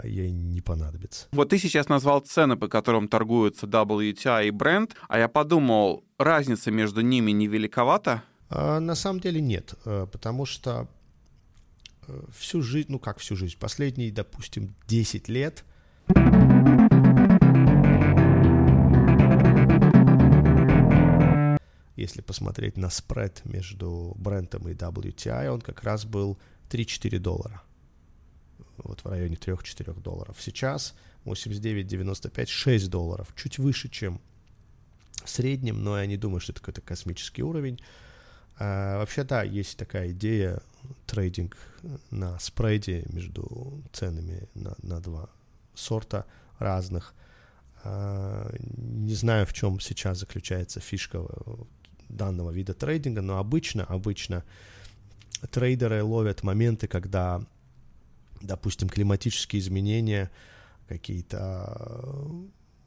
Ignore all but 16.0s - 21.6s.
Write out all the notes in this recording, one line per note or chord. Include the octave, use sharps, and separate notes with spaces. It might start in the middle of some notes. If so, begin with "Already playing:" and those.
F#3
C2 E3 G3
B3
F#3 A3
C3
G3 B3
D2 B3 D4
A3 C4
C3 E3 G3
F#3 A3
D2 G3 B3
F#3 A3
C3 E3 G3
E3
F#1 D3
D3
F#1
D3
C3 E3
E2
C2
B2
E3
C2 D3
E3
D3
B2 E3
D3
D2 E3
D3 F#3
C3 F#3 A3
E3 G3
D2 D3 F#3
D3 F#3
C3 E3
E3
E1 D3
E1 D3
D3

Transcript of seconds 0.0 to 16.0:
ей не понадобится. Вот ты сейчас назвал цены, по которым торгуются WTI и Brent, а я подумал, разница между ними невеликовата? А, на самом деле нет, э, потому что э, всю жизнь, ну как всю жизнь, последние, допустим, 10 лет,